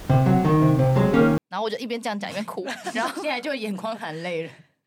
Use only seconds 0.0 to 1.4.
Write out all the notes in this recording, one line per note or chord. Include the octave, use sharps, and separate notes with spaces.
C3
F#3
D#3
C3
C3
F#3 G#3
D#3 A#3 C#4